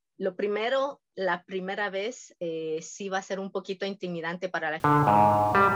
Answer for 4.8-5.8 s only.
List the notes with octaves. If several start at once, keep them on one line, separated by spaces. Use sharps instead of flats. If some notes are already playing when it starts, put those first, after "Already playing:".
D3
G#2
G3